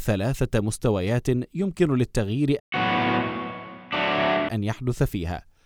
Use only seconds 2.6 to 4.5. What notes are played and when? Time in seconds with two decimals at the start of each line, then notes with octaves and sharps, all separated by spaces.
2.74 A2 F#3 B3 F#4
3.93 F#3 A3 D4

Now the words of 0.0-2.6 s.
ثلاثة مستويات يمكن للتغيير